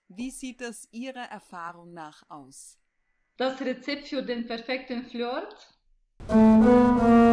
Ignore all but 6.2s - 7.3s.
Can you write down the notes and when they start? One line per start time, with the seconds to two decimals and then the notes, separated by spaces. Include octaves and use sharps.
6.31 A3
6.65 B3
7.00 A#3